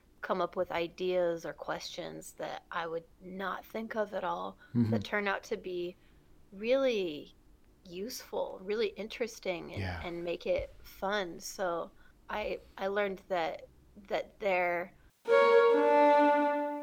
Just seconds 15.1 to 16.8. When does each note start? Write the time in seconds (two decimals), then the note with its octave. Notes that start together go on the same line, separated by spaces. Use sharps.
15.27 A#4 C#5
15.75 D4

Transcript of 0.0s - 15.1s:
come up with ideas or questions that i would not think of at all Mhm. that turn out to be really useful really interesting and, Yeah. and make it fun so i i learned that that their